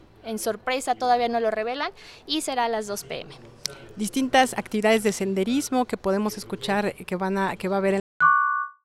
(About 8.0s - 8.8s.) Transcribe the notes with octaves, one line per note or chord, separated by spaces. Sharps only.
C#6 D6 F#6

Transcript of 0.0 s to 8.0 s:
sorpresa, todavía no lo revelan, y será a las 2 pm distintas actividades de senderismo que podemos escuchar que van a que va a haber en